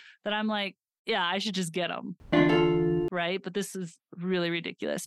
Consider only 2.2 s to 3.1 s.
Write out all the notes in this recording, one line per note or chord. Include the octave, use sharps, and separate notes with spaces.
E2 D3 D4 F4
F4 A4